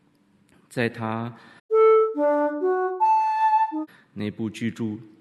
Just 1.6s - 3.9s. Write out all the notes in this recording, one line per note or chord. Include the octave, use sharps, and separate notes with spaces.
A4
D4
F#4
A5
D#4